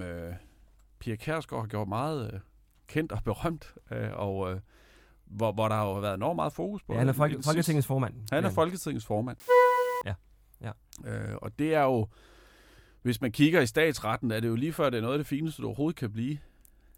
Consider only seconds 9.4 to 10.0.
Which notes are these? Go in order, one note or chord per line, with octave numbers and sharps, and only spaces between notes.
B4